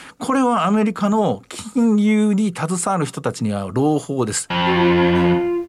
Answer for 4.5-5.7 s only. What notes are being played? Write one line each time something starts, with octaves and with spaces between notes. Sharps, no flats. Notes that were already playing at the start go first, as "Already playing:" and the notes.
Already playing: F2
F#4
F4
F4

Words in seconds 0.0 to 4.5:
これはアメリカの金融に携わる人たちには朗報です。